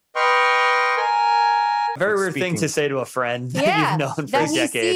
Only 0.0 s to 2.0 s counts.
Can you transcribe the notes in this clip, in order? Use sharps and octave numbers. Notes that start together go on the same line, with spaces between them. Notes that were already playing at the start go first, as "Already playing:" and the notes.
B4 D#5 G5 C6 C#6 F6
A#4 G#5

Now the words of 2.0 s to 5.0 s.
very weird thing to say to a friend that yeah. you've known for that a he decade.